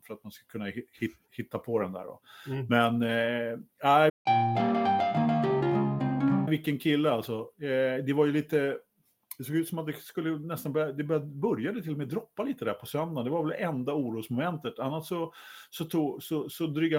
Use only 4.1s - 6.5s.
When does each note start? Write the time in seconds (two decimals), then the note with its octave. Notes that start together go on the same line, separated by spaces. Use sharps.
4.27 A#2 G5
4.57 G3 A#3 F5
4.75 F5
4.85 G2 G5
5.00 F5
5.15 D#3 A#3 F5
5.29 F5
5.42 C#2 G4
5.62 F4
5.71 C#3 F3 G#3
6.00 C#2 C4
6.20 C#4
6.30 C#3 G3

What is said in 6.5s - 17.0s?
vilken kille alltså. Det var ju lite... Det såg ut som att det skulle nästan börja, det började, började till och med droppa lite där på söndagen. Det var väl enda orosmomentet. Annars så, så, tog, så, så drygade